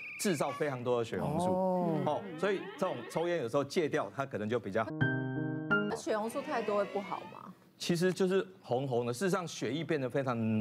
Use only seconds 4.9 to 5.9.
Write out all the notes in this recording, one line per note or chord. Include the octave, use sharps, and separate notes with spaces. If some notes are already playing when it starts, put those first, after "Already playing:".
Already playing: D#3
C3 G6
D#3
G#3 F6